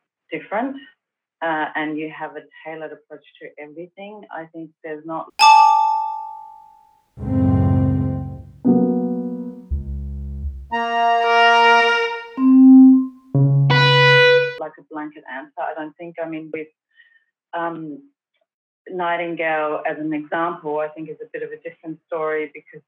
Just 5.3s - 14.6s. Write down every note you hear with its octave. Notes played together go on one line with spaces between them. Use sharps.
G#5 A5 D6
C#2 F#2 A2 C4
F#3 A#3 B3
C#2
A#3 A#5
A#4
C4
C#3
B4